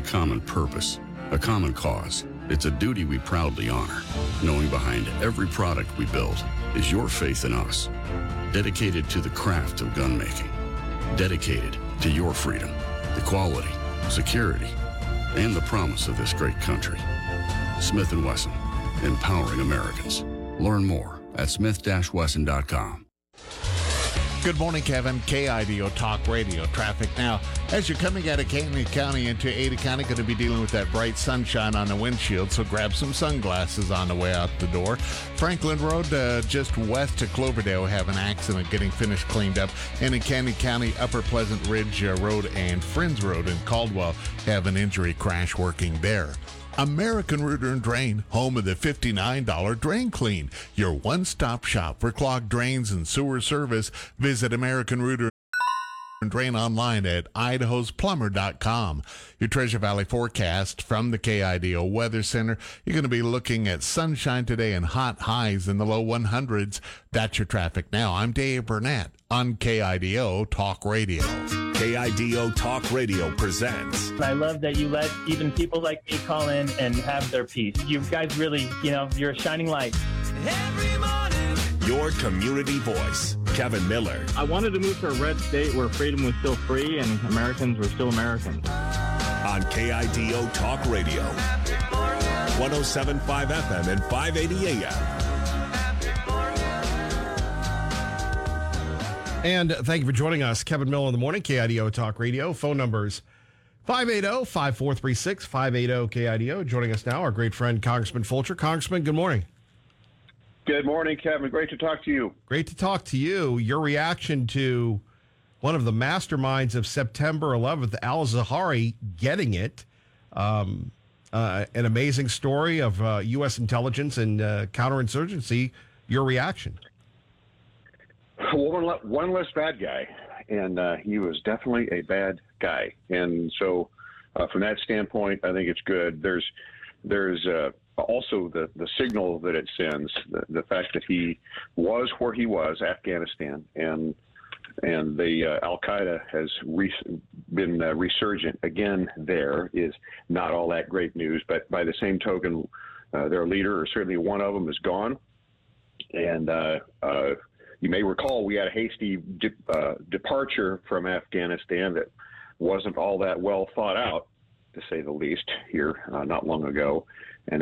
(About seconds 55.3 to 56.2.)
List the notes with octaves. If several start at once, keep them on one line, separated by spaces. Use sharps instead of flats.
F#6
B5
C6